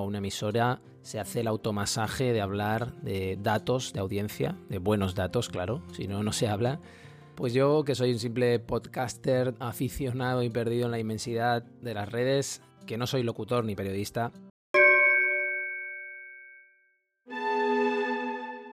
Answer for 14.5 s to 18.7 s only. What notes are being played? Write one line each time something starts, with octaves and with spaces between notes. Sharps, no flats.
F#4 D5 G6 C#7 D7
B3 G#4 A5